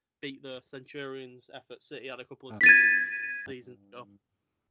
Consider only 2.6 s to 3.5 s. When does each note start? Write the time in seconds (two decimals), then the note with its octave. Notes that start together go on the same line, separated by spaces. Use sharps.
2.61 B6
2.63 A6
2.66 D#7
2.69 G#6